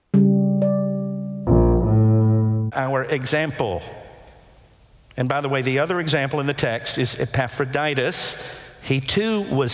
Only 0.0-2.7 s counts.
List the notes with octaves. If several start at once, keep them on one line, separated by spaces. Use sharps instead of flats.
C#3 G3
D5
A#1
A2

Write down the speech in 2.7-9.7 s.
our example. And by the way, the other example in the text is Epaphroditus. He too was